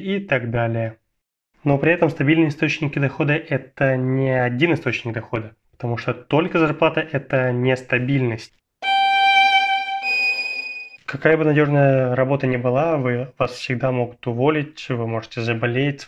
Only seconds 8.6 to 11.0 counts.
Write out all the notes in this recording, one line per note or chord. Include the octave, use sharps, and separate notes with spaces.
G5
D#7